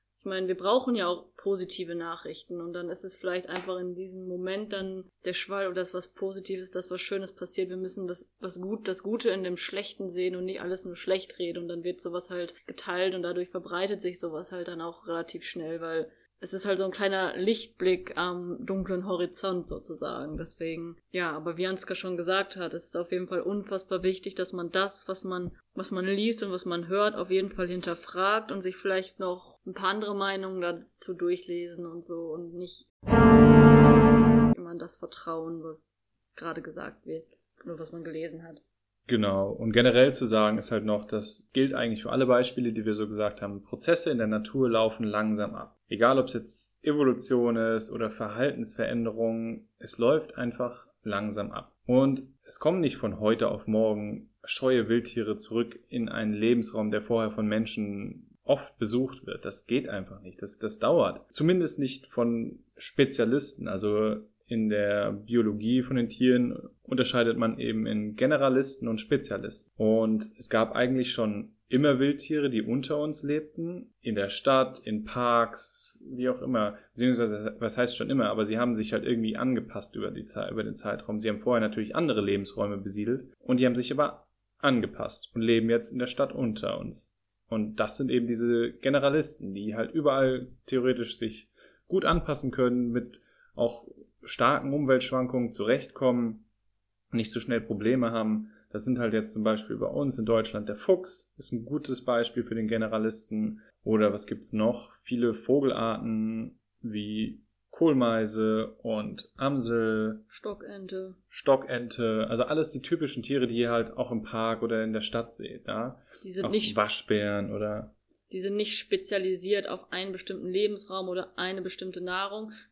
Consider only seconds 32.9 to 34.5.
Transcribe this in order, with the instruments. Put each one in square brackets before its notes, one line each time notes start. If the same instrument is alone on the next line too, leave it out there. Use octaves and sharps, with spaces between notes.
[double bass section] F#1 C2 D3 A3 A#3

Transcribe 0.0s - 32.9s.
ich meine, wir brauchen ja auch positive Nachrichten und dann ist es vielleicht einfach in diesem Moment dann der Schwall oder das was Positives, das was Schönes passiert. Wir müssen das was gut, das Gute in dem Schlechten sehen und nicht alles nur schlecht reden und dann wird sowas halt geteilt und dadurch verbreitet sich sowas halt dann auch relativ schnell, weil es ist halt so ein kleiner Lichtblick am dunklen Horizont sozusagen. Deswegen, ja, aber wie Ansgar schon gesagt hat, es ist auf jeden Fall unfassbar wichtig, dass man das, was man, was man liest und was man hört, auf jeden Fall hinterfragt und sich vielleicht noch ein paar andere Meinungen dazu durchlesen und so und nicht